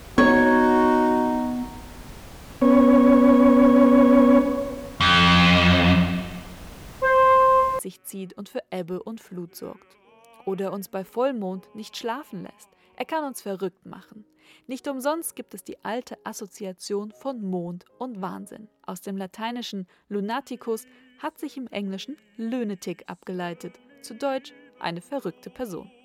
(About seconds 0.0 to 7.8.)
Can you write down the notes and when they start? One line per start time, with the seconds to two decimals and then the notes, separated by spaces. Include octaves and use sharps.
0.18 B3 D#4 F#4 C#5
2.62 B3 C#4 C#5
5.01 F2
7.02 C5